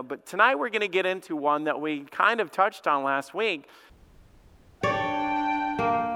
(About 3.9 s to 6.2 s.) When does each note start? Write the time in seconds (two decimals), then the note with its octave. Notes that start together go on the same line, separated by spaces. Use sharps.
4.83 D4 C#5 D5 G5
5.79 A#3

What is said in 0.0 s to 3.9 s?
But tonight we're going to get into one that we kind of touched on last week.